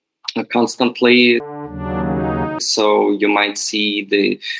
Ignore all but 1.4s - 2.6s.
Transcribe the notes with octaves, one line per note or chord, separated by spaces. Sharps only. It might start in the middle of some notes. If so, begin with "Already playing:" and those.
Already playing: D3
D#2 C#3 F#3 D4
D#4